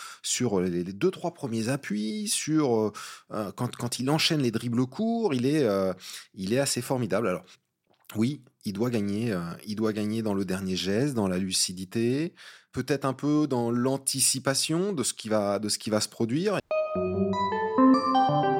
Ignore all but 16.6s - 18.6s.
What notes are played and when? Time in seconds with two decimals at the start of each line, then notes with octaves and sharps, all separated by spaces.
16.71 D#5
16.95 F#2
17.14 G2
17.33 B5
17.52 A4
17.78 C4
17.94 D6
18.15 G5
18.29 D3
18.43 G4